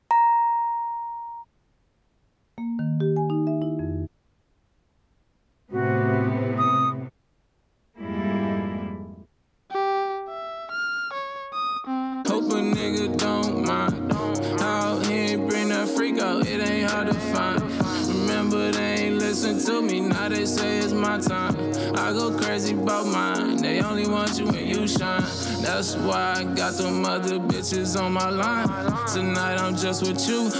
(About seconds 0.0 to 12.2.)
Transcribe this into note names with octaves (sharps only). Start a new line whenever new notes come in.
A#5
A#3
D#3
G4
G#5
D#4
E5
E4
F2
A2 C3 B3 F#4
D#6
F2 G#2 G3 G#3 A#3 E4
G4
E5
F6
C#5
D#6
C4